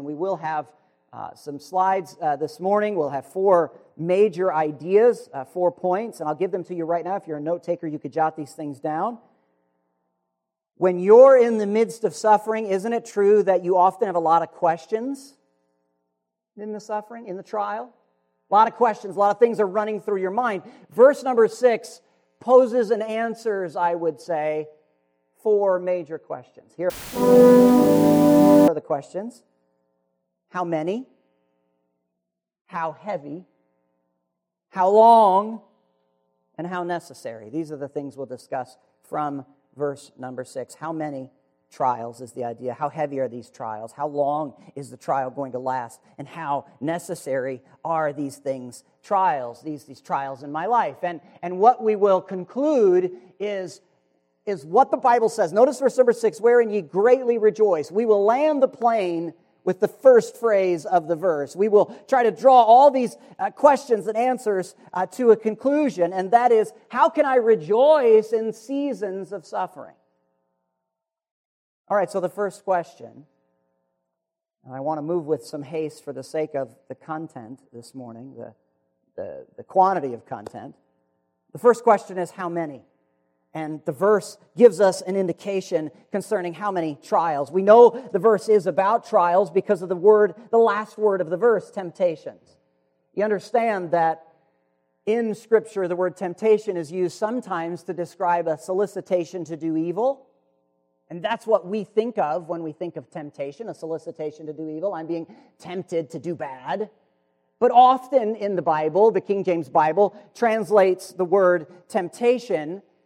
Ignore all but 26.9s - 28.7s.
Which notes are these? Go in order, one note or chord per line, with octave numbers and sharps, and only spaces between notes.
F2 D3 G3 B3
A2 E3 G3 B3 D4
G2 E3 G3